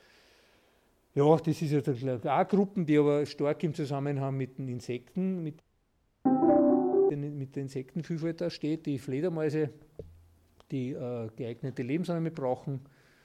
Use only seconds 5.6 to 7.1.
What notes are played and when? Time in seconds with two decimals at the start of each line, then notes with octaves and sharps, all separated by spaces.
6.25 C4
6.42 E4
6.48 D4
6.70 F#4
6.92 G4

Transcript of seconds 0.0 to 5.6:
Ja, das ist ja auch Gruppen, die aber stark im Zusammenhang mit den Insekten, mit,